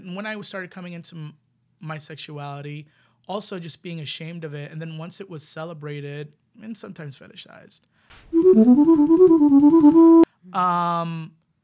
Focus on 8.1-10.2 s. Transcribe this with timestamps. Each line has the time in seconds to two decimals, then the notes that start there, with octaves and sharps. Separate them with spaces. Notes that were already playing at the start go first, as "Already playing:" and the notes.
8.34 E4
8.43 F#4
8.55 A3
8.66 B3
8.76 D4
8.86 E4
8.97 D4
9.08 E4
9.18 F#4
9.29 E4
9.39 D4
9.50 C#4
9.61 D4
9.71 E4
9.82 D4
9.93 E4